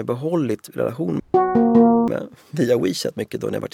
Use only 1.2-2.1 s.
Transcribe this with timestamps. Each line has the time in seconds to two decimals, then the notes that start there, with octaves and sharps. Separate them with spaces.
1.34 F#4
1.55 A#3
1.75 A#3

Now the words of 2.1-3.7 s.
med via WeChat mycket då när jag varit